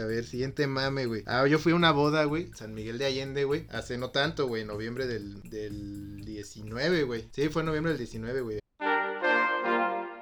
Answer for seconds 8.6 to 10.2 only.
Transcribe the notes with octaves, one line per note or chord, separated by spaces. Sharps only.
G3 D4 G4 A#4
A#3 D4 F4 C5
G3 A#3 F4